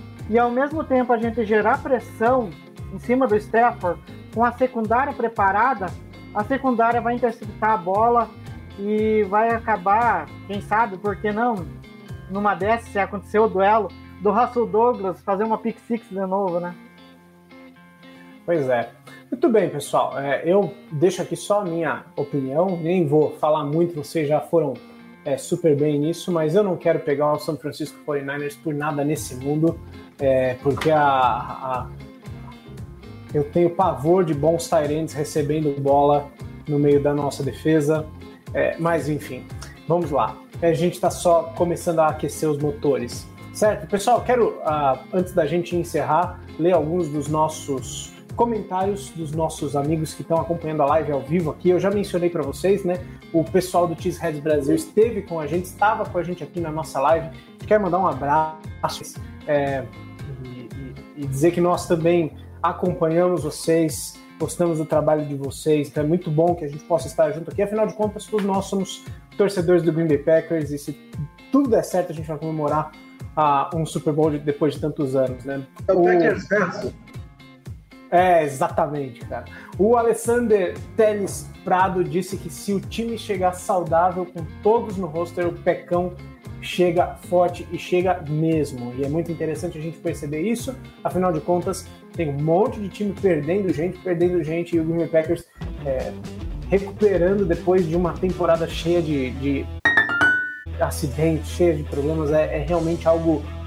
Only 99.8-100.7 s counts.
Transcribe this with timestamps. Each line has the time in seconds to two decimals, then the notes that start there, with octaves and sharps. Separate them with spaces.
99.85 A#6
99.97 A6
100.09 F6
100.21 F#6